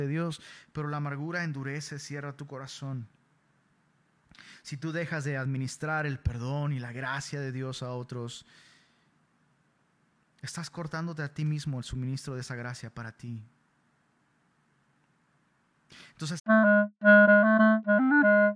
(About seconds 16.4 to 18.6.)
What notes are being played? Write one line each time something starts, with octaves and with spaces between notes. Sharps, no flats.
A3
G#3
G#3
G#3
A3
A3
G#3
C4
D4
G#3